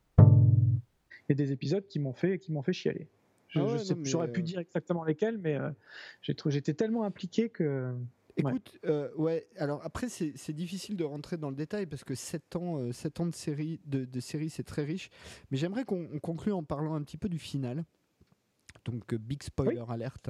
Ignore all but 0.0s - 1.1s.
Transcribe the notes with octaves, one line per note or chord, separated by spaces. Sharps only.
G#2 B2 D3